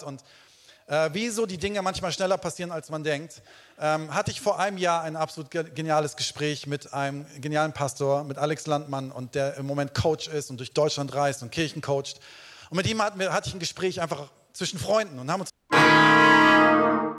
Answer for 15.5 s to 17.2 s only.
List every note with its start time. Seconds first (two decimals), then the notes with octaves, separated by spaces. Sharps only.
15.73 A#2 D#3 A3 A#3 C#4 D#4 B5